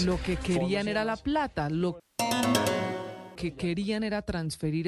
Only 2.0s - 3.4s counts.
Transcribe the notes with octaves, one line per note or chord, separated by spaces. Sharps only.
A#3
B3
A2
G#2
F#3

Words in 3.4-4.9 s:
que querían era transferir